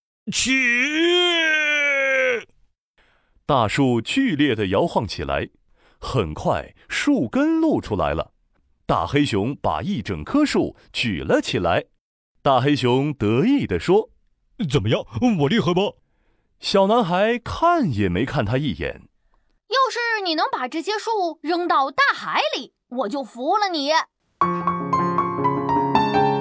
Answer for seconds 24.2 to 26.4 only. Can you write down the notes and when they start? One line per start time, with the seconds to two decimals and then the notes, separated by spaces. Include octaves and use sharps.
24.41 F3 C#6
24.61 F3
24.67 C#6
24.80 C#3
24.93 C6
24.99 F3
25.18 F3 C#6
25.38 C#3
25.44 B5
25.57 C#3
25.69 A#5
25.76 C#3
25.94 G#3 A5
26.14 C#3 G5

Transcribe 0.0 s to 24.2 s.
：“起！”大树剧烈地摇晃起来，很快树根露出来了。大黑熊把一整棵树举了起来。大黑熊得意地说：“怎么样，我厉害吧？”小男孩看也没看他一眼。要是你能把这些树扔到大海里，我就服了你。